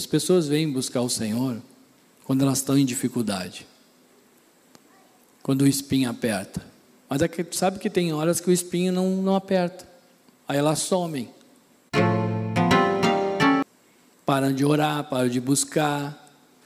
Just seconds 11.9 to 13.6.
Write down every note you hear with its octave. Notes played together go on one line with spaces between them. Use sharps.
A2 F3 A3 F4
F3 B3
G3 C4 F4 B4 G5
G3 A#3 D#4 F5
C#4 G4 A4 D5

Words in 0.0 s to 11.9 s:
As pessoas vêm buscar o Senhor quando elas estão em dificuldade. Quando o espinho aperta. Mas é que sabe que tem horas que o espinho não, não aperta. Aí elas somem.